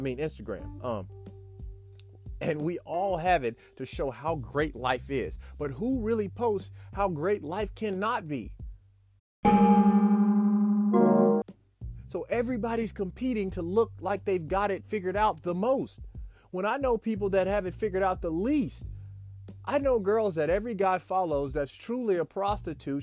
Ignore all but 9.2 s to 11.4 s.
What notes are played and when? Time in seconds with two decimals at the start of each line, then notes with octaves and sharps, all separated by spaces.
9.45 G3 G#3 A#4 G#5
10.93 D#3 F#3 A#3 F#4